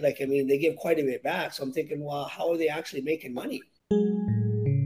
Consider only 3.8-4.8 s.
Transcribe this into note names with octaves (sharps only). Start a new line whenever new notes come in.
F#3 G#3 G#4
A2
C#3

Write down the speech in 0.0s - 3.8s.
Like i mean they give quite a bit back. So i'm thinking well how are they actually making money?